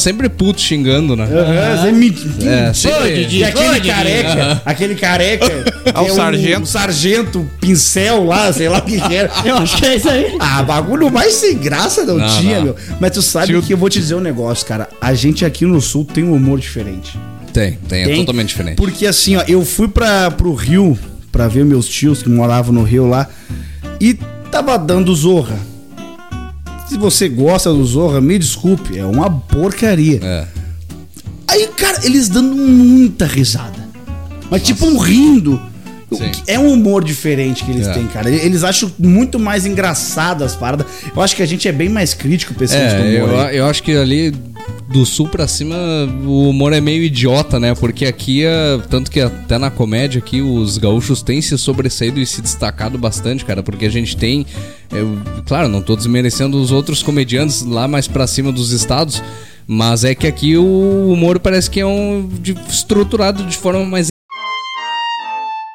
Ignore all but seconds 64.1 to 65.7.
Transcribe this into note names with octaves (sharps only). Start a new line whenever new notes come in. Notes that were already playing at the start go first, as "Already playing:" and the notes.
A3 D#4 G4 C6
A#3 D#4 G4 A#5
A3 C4 D#4 A5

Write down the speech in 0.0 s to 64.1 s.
sempre puto xingando, né? Aham, você me- É, Pô, sempre- Didi, E aquele careca, aquele careca. Ah, o é um- sargento. Um sargento pincel lá, sei lá o que era. Eu acho que é isso aí. Ah, bagulho mais sem graça não, Não, tinha, não. meu. Mas tu sabe Tio- que eu vou te dizer um negócio, cara. A gente aqui no sul tem um humor diferente. Tem, tem, é Tem? totalmente diferente. Porque assim, ó, eu fui pra, pro Rio pra ver meus tios que moravam no Rio lá e tava dando Zorra. Se você gosta do Zorra, me desculpe, é uma porcaria. É. Aí, cara, eles dando muita risada. Mas tipo um rindo. Sim. É um humor diferente que eles É. têm, cara. Eles acham muito mais engraçado as paradas. Eu acho que a gente é bem mais crítico tipo de É, eu, humor. aí. eu acho que ali do sul pra cima o humor é meio idiota, né? Porque aqui, é, tanto que até na comédia aqui, os gaúchos têm se sobressaído e se destacado bastante, cara. Porque a gente tem, eu- claro, não tô desmerecendo os outros comediantes lá mais pra cima dos estados. Mas é que aqui o humor parece que é um de- estruturado de forma mais